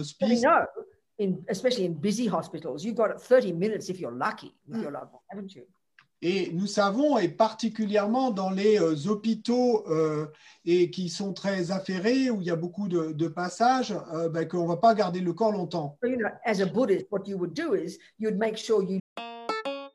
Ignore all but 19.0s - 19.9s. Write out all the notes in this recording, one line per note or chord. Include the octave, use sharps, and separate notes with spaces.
A#3
A4
C#4